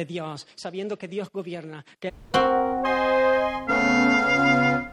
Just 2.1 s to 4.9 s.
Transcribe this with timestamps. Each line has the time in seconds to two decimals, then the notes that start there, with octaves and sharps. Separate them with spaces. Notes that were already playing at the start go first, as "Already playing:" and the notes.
2.34 C4 F#4 A#4
2.85 C5 D#5 G#5 C6
3.69 C#3 A3 B3 C#4 F5
4.36 F4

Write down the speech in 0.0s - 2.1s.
Dios, sabiendo que Dios gobierna, que